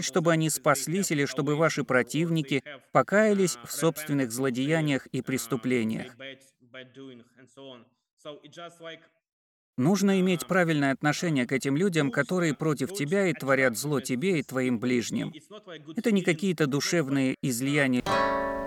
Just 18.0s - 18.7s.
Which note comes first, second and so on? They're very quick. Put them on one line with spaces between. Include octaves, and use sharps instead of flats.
G3 A3 C#4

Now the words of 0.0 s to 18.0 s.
чтобы они спаслись или чтобы ваши противники покаялись в собственных злодеяниях и преступлениях. Нужно иметь правильное отношение к этим людям, которые против тебя и творят зло тебе и твоим ближним. Это не какие-то душевные излияния